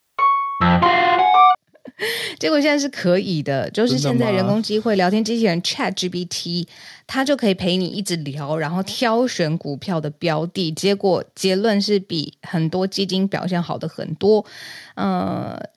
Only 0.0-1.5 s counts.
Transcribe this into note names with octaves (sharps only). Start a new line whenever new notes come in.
C#6
F2 E6
F4 F#4 C6
F#5 G#5
D6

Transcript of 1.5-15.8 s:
结果现在是可以的，就是现在人工机会聊天机器人 ChatGPT，它就可以陪你一直聊，然后挑选股票的标的。结果结论是比很多基金表现好的很多。呃